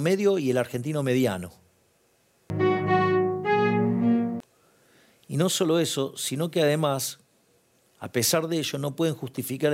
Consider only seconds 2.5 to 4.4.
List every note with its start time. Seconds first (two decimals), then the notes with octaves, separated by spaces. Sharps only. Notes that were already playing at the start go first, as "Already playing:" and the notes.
Already playing: G#2 D#3 F#3
2.59 F#4
2.87 F#4
3.45 A#2 F#3 G#4
4.02 A#3